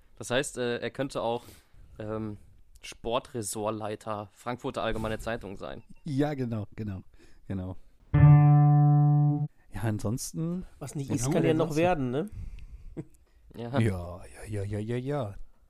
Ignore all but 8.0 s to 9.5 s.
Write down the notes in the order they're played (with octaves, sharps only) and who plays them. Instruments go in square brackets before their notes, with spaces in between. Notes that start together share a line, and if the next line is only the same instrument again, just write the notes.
[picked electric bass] D3